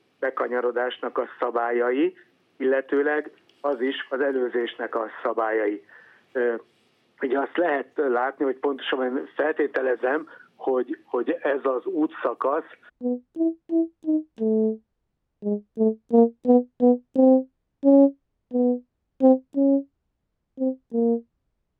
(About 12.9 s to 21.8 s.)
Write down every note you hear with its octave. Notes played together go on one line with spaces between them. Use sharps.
B3
E4
E4
D#4
A3
G#3
A3
A#3
B3
B3
C4
C#4
B3
C4
C#4
C4
A#3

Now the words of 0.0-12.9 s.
bekanyarodásnak a szabályai, illetőleg az is az előzésnek a szabályai. Ugye azt lehet látni, hogy pontosan feltételezem, hogy, hogy ez az útszakasz,